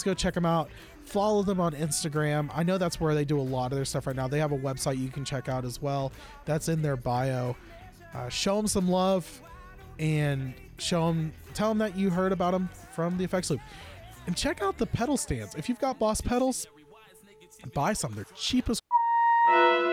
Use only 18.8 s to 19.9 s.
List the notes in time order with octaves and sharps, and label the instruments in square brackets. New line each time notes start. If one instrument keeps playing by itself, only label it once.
[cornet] A#5
[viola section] F4 B4 E5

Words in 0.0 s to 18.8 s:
go check them out. Follow them on Instagram. I know that's where they do a lot of their stuff right now. They have a website you can check out as well. That's in their bio. Uh, show them some love and show them, tell them that you heard about them from the Effects Loop. And check out the pedal stands. If you've got Boss pedals, buy some. They're cheap as